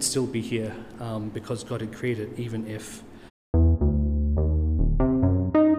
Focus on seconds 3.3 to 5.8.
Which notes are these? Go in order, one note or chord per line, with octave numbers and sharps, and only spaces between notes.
E2
D2
D#2
D#1
C3
F#2
D#4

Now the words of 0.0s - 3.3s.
still be here um, because God had created it, even if